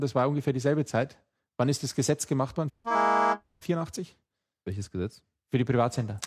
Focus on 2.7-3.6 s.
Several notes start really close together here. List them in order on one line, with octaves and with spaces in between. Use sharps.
A#3 E4 G#3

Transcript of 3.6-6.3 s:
84? Welches Gesetz? Für die Privatsender.